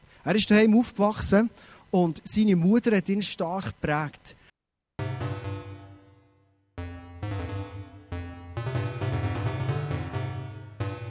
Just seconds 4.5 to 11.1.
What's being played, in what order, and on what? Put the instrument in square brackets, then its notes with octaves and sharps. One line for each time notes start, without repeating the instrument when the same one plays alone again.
[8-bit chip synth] G#2 C3
G2 A#2
G2
F2
G#2
G2
F2
G2
F2
A#2
C3
G2 A#2
G#2 C3
F2 G#2
F2 G#2
G2 A#2
G#2 C3
C3
A#2 D3
F2 G#2
G#2 C3
G2 A#2